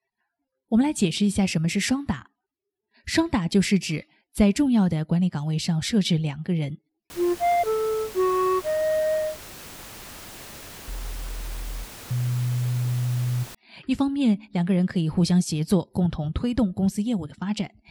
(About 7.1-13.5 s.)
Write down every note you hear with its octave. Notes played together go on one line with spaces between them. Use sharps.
F4
F5
A4
F#4
D#5
E1
B2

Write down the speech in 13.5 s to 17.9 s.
一方面，两个人可以互相协作，共同推动公司业务的发展；